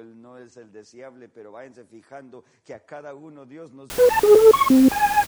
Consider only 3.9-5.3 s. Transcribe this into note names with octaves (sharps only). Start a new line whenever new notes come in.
B4
A5
G#4
A4
C#6
C4
G#5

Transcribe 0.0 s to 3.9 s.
él no es el deseable, pero váyanse fijando que a cada uno Dios nos